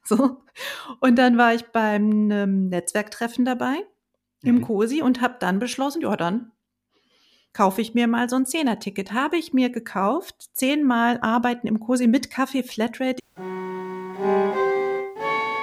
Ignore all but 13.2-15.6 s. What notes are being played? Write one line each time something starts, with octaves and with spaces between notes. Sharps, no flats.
F#3
G3 G#3
G4 C5
A4 C#5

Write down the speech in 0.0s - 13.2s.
So. Und dann war ich beim Netzwerktreffen dabei im mhm. COSI und habe dann beschlossen, ja, dann kaufe ich mir mal so ein Zehner-Ticket. Habe ich mir gekauft, zehnmal arbeiten im Cosi mit Kaffee Flatrate.